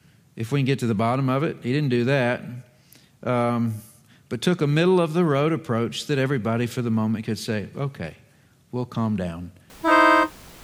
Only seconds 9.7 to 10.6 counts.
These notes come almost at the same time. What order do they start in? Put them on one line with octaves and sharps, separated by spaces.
E4 D#4 C5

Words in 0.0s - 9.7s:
if we can get to the bottom of it. He didn't do that. Um, but took a middle of the road approach that everybody for the moment could say, okay, we'll calm down